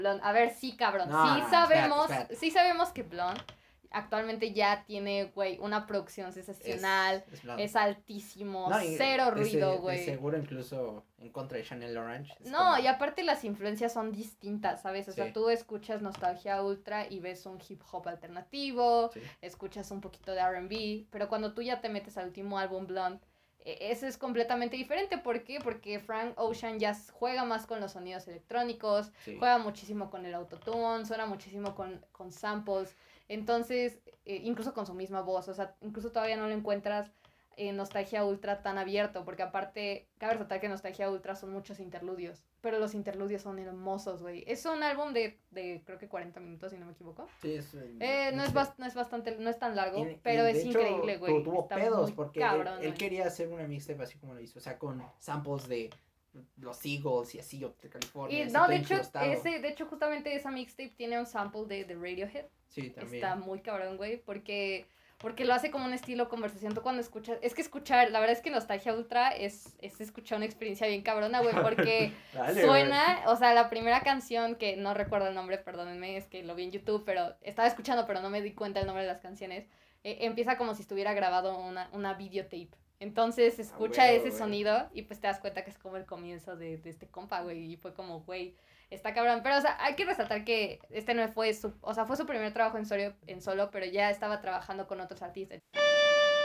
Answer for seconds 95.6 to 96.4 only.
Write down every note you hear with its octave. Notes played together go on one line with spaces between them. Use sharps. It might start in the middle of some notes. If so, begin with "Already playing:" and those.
D5 D6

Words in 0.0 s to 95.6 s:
Blonde, a ver, sí, cabrón. sí sabemos, sí sabemos que Blonde actualmente ya tiene, güey, una producción sensacional, es, altísimo, cero ruido, güey. Seguro incluso en contra de Chanel Orange. No, y aparte las influencias son distintas, ¿sabes? O sea, tú escuchas Nostalgia Ultra y ves un hip hop alternativo, escuchas un poquito de RB, pero cuando tú ya te metes al último álbum Blonde, e, eso es completamente diferente. ¿Por qué? Porque Frank Ocean ya juega más con los sonidos electrónicos, juega muchísimo con el autotune, suena muchísimo con, con samples. Entonces, eh, incluso con su misma voz, o sea, incluso todavía no lo encuentras en Nostalgia Ultra tan abierto, porque aparte, cabe resaltar que Nostalgia Ultra son muchos interludios, pero los interludios son hermosos, güey. Es un álbum de, de, creo que 40 minutos, si no me equivoco. Sí, es... Eh, no, es no es bastante, no es tan largo, pero es increíble, güey. Tuvo pedos, porque él, quería hacer una mixtape así como lo hizo, o sea, con samples de los Eagles y así, de California. Y, no, de hecho, ese, de hecho, justamente esa mixtape tiene un sample de, de Radiohead. Sí, también. Está muy cabrón, güey, porque, porque lo hace como un estilo conversación. Tú cuando escuchas, es que escuchar, la verdad es que Nostalgia Ultra es, es escuchar una experiencia bien cabrona, güey, porque suena, o sea, la primera canción, que no recuerdo el nombre, perdónenme, es que lo vi en YouTube, pero estaba escuchando, pero no me di cuenta el nombre de las canciones, eh, empieza como si estuviera grabado una, una videotape. Entonces escucha ese sonido y pues te das cuenta que es como el comienzo de, de este compa, güey. Y fue como, güey, está cabrón. Pero, o sea, hay que resaltar que este no fue su, o sea, fue su primer trabajo en solo, en solo pero ya estaba trabajando con otros artistas.